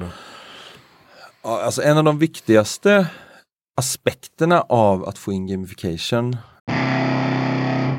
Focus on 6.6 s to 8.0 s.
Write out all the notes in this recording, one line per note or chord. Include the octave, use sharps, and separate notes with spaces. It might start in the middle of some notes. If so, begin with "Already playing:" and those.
C3 E3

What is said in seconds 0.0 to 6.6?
Då? alltså en av de viktigaste aspekterna av att få in gamification